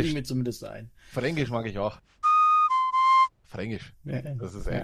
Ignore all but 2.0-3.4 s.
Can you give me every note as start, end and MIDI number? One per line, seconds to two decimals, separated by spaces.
2.24 2.69 87
2.70 2.90 84
2.92 3.23 84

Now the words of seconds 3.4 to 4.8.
Fränkisch. Ja, das, ist, ja.